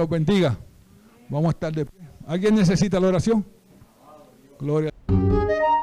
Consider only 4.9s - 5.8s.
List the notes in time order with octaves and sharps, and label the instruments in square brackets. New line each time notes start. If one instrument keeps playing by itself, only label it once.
[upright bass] F#2 [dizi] G4
[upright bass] D4 [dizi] G#4
[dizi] D#5
A#5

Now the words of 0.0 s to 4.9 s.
los bendiga. Vamos a estar de pie. ¿Alguien necesita la oración? Gloria